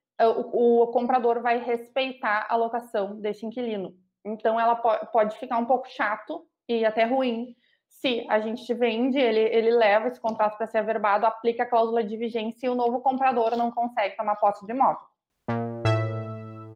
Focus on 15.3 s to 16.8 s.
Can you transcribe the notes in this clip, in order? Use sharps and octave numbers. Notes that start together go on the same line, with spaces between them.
A#2
A2 E5